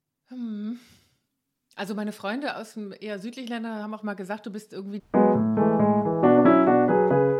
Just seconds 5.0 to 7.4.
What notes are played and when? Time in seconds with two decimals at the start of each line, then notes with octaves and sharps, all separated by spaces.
5.14 F#3 G#3 B3
5.35 A2
5.57 E3 G#3 A3
5.79 A2 G#3
6.02 E3 G#3
6.23 B2 D4 F#4
6.38 D4
6.45 F#3 C#4 E4
6.67 B2 D4 F#4
6.88 F#3 G#4 B4
7.10 C#3 G#4 B4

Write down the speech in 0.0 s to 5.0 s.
Hm. Also meine Freunde aus dem eher südlichen Ländern haben auch mal gesagt, du bist irgendwie